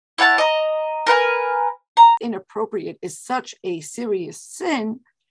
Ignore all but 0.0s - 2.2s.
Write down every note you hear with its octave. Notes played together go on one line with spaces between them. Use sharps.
E4 C#5 F#5 A5
D#5 A#5
A#4 B4 F#5 G#5
A#5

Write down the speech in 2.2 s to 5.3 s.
inappropriate is such a serious sin,